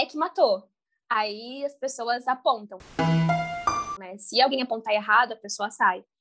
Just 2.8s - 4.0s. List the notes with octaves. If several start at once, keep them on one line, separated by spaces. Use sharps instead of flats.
E3
F5
D6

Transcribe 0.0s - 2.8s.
é que matou? Aí as pessoas apontam,